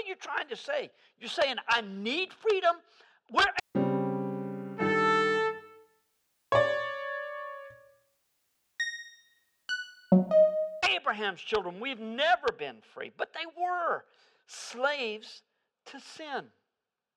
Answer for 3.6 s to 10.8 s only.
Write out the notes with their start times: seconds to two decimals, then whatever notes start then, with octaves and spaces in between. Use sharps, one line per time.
3.75 C#3 G3 C4
4.80 G2 D#3 A4
6.52 C#5 D5
8.80 A#6
9.69 F#6
10.12 F#3
10.31 D#5